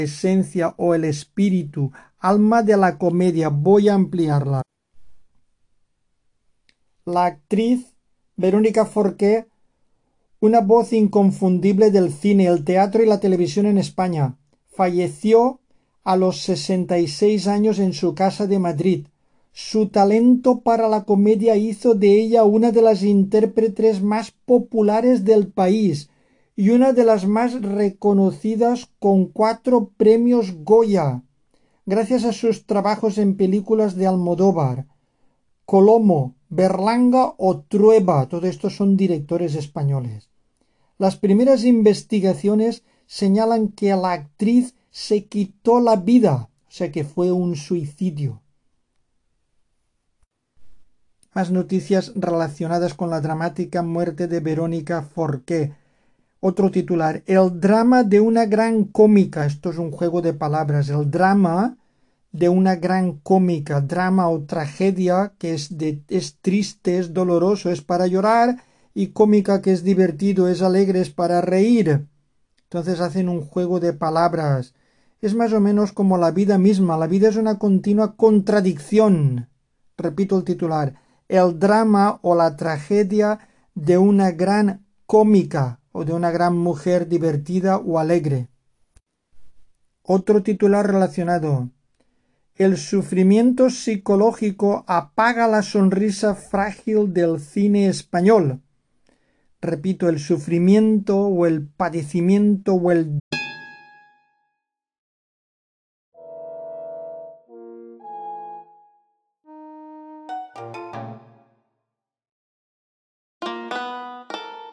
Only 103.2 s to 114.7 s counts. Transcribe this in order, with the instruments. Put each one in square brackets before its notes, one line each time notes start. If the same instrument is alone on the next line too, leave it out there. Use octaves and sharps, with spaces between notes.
[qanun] G#5 A5
[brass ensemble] E2 D3 A#4 B4 D5 E5
A#3 F4 A#4
E3 A3 F4 A4 G#5
[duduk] D#4
[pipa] F#5
[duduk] A#2 [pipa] A#3 G4
[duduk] F4 [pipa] A4 [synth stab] D#7
[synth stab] A#2 C#3 [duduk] A3 [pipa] G4
[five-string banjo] A#3 F4
B3 B4
A4 A#4